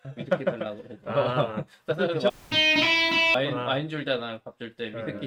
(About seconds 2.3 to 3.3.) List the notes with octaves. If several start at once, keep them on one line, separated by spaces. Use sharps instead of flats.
D#4
D#4
E4
E4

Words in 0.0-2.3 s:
위스키 달라고 그러고. 아, 사실 드셨구나.